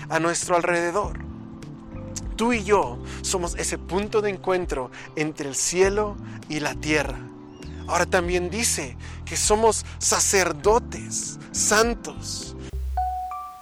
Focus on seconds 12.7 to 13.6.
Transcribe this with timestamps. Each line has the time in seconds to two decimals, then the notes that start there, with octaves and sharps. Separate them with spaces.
12.73 C2
12.97 F#5
13.31 D6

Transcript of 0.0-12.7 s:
a nuestro alrededor. Tú y yo somos ese punto de encuentro entre el cielo y la tierra. Ahora también dice que somos sacerdotes santos